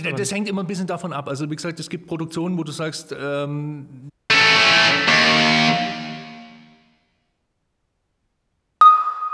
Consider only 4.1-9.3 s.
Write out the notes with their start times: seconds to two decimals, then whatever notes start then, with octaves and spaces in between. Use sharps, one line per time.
4.31 A3 C#4
5.08 D#2
8.81 D#6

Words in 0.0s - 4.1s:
Das hängt immer ein bisschen davon ab. Also wie gesagt, es gibt Produktionen, wo du sagst, ähm,